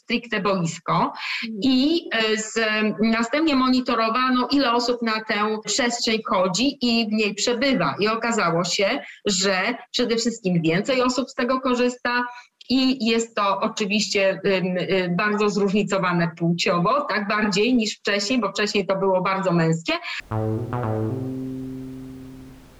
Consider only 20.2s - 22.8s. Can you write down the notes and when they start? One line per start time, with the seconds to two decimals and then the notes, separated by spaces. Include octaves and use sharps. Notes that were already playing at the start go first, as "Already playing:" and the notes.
20.31 A2
20.57 B2
20.73 B2
20.83 A2
21.09 C3